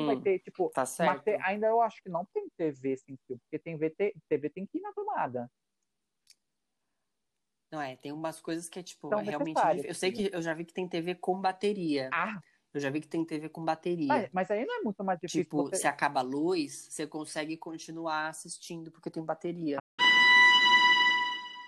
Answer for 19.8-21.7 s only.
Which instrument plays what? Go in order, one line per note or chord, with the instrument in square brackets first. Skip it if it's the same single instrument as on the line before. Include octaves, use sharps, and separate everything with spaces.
[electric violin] B5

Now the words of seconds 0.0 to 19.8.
vai ter, tipo, Tá certo. te- ainda eu acho que não tem TV sem fio, porque tem VT, TV tem que ir na tomada. Não é, tem umas coisas que é tipo, é realmente. Eu sei que eu já vi que tem TV com bateria. Ah, Eu já vi que tem TV com bateria. mas, mas aí não é muito mais difícil tipo, você... se acaba a luz, você consegue continuar assistindo porque tem bateria.